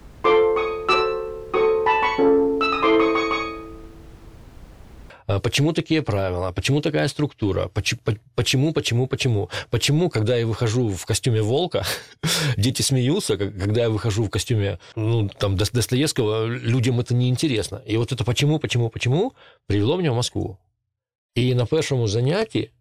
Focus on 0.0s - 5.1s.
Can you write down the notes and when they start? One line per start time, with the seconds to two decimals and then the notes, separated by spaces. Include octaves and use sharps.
0.24 F4 A4 C5 C6 D6
0.56 C#6 D#6
0.89 F#4 A4 C5 D6 E6
1.54 F#4 A4 C5 C#6 D#6
1.86 A5 B5
2.02 B5 C#6
2.18 C#4 F4 A4
2.61 E6
2.72 D#6
2.83 E4 A4 C5 C6 D6
3.00 C#6 D#6
3.15 C#6 D#6
3.31 C#6 D#6